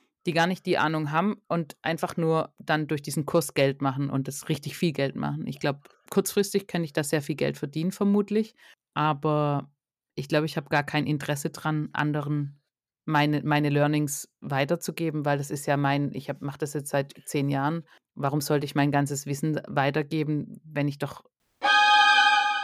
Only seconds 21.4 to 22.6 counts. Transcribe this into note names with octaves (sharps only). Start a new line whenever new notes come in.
G#5 D#6 G6